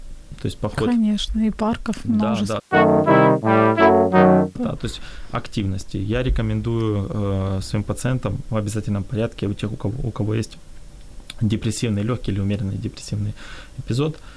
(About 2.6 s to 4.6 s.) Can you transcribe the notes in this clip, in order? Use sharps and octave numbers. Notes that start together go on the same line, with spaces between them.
F#2 D#3 A3 F#4
C3 D#3 G3 E4
A2 G3
F#2 F#3 A3 E4
F#2 D#3 F#3 A3 D#4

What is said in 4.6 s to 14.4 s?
да, да. То есть активности. Я рекомендую э, своим пациентам в обязательном порядке, у тех, у кого, у кого есть депрессивный, легкий или умеренный депрессивный эпизод,